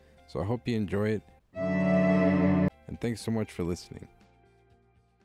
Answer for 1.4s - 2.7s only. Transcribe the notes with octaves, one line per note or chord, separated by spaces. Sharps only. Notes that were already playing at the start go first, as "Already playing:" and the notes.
F#2 D3 F#3 E5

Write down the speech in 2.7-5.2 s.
and thanks so much for listening.